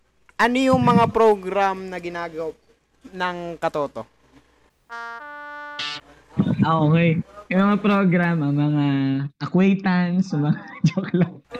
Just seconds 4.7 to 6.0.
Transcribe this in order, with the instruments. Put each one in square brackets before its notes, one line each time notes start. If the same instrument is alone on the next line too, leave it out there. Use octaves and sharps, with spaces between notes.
[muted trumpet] A#3
D4
[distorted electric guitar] D3